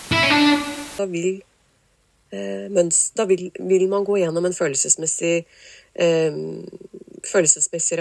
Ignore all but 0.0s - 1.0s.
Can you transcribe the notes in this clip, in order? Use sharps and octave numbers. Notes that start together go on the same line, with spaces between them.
E4
C#4
D4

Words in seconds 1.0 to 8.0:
da vil da vil, vil, man gå gjennom en følelsesmessig eh, følelsesmessige